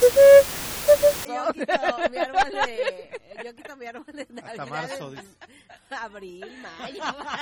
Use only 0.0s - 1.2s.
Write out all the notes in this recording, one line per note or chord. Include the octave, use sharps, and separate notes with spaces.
B4
C#5
D5
D5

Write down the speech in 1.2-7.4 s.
Yo, quito mi árbol de, yo quito mi árbol de Hasta marzo, Abril, mayo,